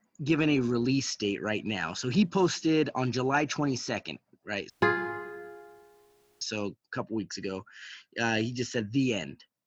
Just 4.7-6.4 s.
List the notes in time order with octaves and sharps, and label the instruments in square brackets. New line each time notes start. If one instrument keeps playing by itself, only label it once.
[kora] F4 G#4